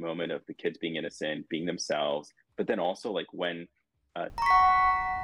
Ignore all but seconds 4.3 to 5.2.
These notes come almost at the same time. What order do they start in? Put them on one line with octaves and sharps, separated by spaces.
A#5 C#6 B6 F#5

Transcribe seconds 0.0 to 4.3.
moment of the kids being innocent being themselves but then also like when uh,